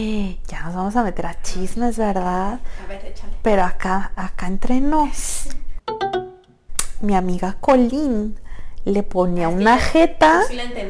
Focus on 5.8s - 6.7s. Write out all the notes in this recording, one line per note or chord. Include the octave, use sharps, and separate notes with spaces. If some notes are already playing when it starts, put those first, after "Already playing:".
A4
G4
F#4